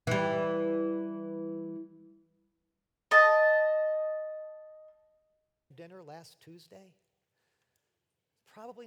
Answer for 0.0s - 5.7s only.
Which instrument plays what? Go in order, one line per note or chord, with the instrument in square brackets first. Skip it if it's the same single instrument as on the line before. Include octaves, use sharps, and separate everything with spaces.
[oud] E3 G3
[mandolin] D#5 A5